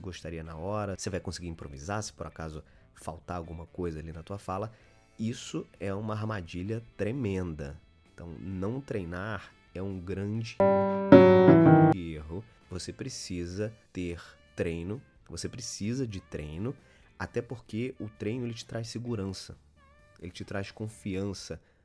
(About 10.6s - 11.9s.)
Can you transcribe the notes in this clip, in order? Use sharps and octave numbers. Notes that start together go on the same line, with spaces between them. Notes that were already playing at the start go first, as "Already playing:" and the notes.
Already playing: G3
F#3
E3
D#3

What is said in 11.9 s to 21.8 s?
erro. Você precisa ter treino, você precisa de treino, até porque o treino ele te traz segurança ele te traz confiança